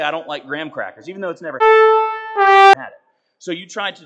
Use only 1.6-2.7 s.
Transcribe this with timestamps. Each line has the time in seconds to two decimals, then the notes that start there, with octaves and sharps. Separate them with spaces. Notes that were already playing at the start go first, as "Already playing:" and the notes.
Already playing: A4
2.38 G4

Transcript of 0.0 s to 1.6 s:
I don't like graham crackers, even though it's never